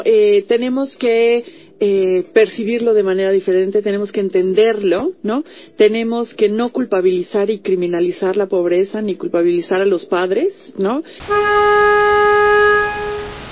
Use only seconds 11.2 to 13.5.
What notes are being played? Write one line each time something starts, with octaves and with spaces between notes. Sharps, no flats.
G#4